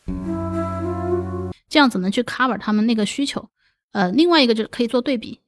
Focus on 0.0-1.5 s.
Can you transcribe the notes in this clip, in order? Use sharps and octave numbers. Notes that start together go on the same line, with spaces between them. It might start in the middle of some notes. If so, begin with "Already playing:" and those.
F#2
E4
E4
F4
F#4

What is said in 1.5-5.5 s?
这样子能去 cover 他们那个需求。呃，另外一个就是可以做对比。